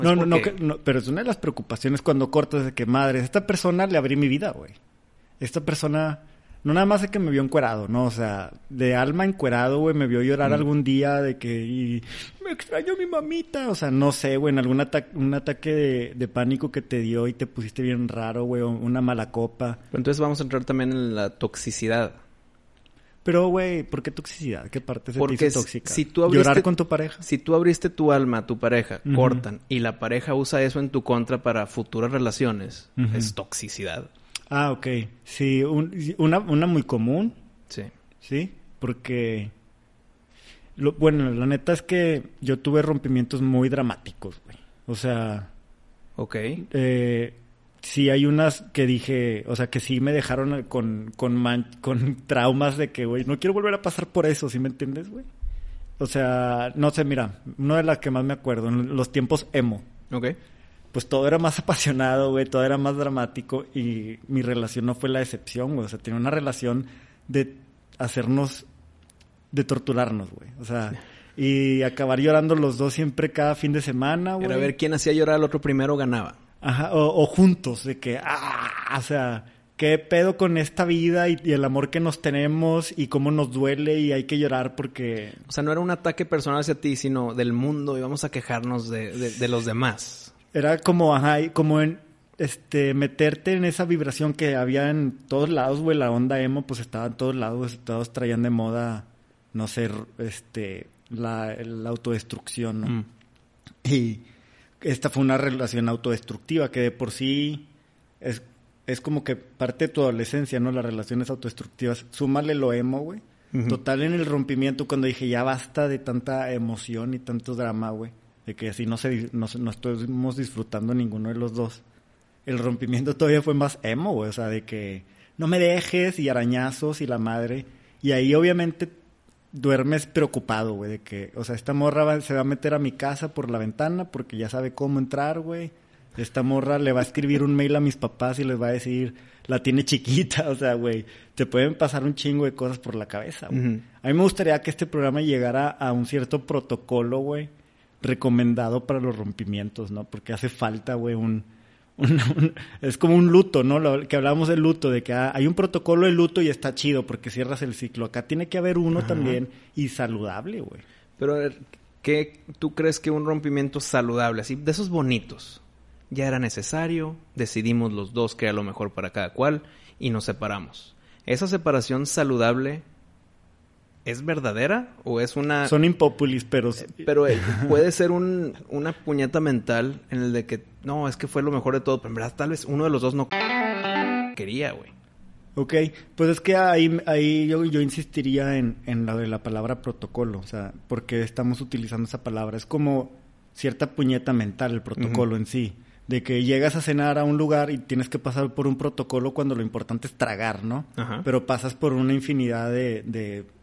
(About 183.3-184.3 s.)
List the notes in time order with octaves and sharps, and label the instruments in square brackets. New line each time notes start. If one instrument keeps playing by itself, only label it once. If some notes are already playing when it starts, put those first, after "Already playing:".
[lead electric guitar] G3
A3
B3
A3
G3
G3
D4
B3